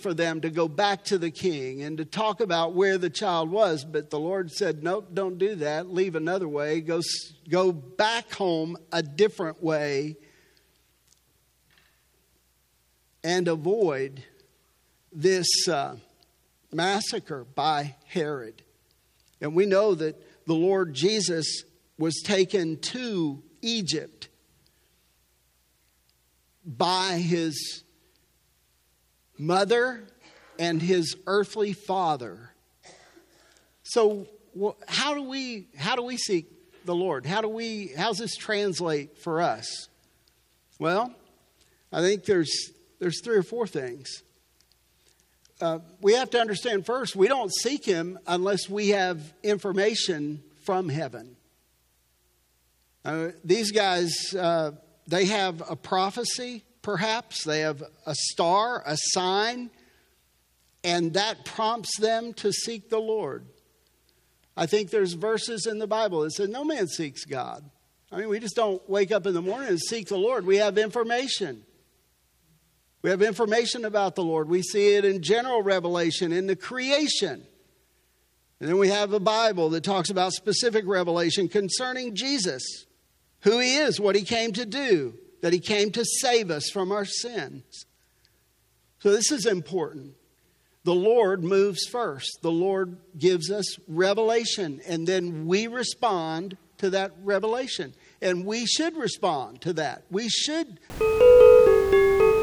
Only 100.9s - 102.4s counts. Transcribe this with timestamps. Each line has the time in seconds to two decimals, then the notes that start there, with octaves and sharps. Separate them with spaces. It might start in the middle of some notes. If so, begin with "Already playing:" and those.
101.01 A4
101.21 B4
101.40 A4
101.66 G4
101.92 G4
102.20 A4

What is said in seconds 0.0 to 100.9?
for them to go back to the king and to talk about where the child was, but the Lord said, Nope, don't do that. Leave another way. Go, go back home a different way and avoid this uh, massacre by Herod. And we know that the Lord Jesus was taken to Egypt by his mother and his earthly father. So how do we how do we seek the Lord? How do we how's this translate for us? Well, I think there's there's three or four things. Uh, we have to understand first, we don't seek Him unless we have information from heaven. Uh, these guys, uh, they have a prophecy, perhaps. They have a star, a sign, and that prompts them to seek the Lord. I think there's verses in the Bible that say, No man seeks God. I mean, we just don't wake up in the morning and seek the Lord. We have information. We have information about the Lord. We see it in general revelation, in the creation. And then we have a Bible that talks about specific revelation concerning Jesus, who he is, what he came to do, that he came to save us from our sins. So this is important. The Lord moves first. The Lord gives us revelation, and then we respond to that revelation. And we should respond to that. We should